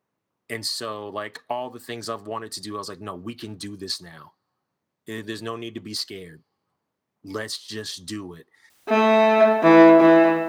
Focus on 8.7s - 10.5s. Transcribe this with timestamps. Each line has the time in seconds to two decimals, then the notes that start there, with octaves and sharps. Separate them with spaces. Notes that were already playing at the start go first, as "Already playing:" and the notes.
8.89 A3
9.64 E3
10.01 E3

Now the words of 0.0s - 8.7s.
And so like all the things I've wanted to do, I was like, no, we can do this now. Eh, There's no need to be scared. Let's just do it.